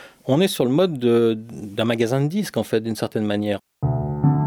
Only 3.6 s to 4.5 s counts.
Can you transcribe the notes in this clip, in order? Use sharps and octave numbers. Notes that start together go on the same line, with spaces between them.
D2
D3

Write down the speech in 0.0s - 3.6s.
on est sur le mode d'un magasin de disques, en fait, d'une certaine manière.